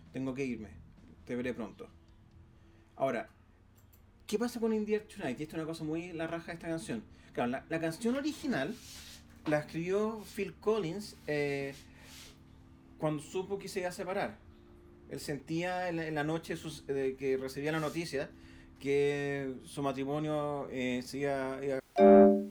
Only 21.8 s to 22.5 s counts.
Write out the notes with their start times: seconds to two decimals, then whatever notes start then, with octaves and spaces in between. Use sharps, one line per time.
21.96 G#3 D4 G4 D5 F5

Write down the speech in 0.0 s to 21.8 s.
Tengo que irme. Te veré pronto. Ahora, ¿qué pasa con In the Air Tonight? Y es una cosa muy la de esta canción. Claro, la, canción original la escribió Phil Collins eh, cuando supo que se iba a separar. Él sentía en la, noche de que recibía la noticia que su matrimonio eh, se iba,